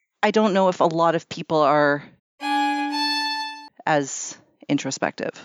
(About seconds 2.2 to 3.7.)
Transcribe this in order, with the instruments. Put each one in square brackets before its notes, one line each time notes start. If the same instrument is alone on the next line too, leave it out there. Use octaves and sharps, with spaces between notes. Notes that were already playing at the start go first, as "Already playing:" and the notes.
[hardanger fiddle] D4 G#5
A5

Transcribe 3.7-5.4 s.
as introspective.